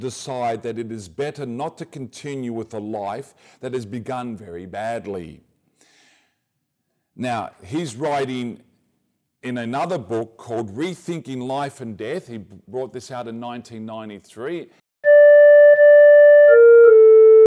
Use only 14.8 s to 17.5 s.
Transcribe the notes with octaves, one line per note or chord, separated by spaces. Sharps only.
D5
D5
A#4
A4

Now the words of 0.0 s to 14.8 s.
decide that it is better not to continue with a life that has begun very badly. Now, he's writing in another book called Rethinking Life and Death. He brought this out in 1993.